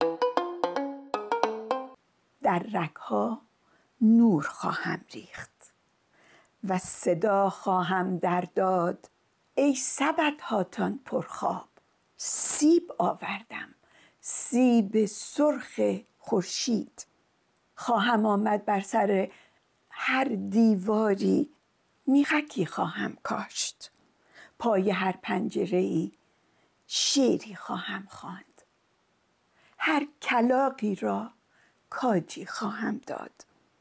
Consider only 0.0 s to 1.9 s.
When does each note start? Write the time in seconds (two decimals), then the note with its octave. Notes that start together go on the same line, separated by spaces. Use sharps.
0.01 E3
0.22 B4
0.37 F4
0.64 F3
0.76 C#4
1.14 G#3
1.32 A#4
1.43 A3
1.71 C4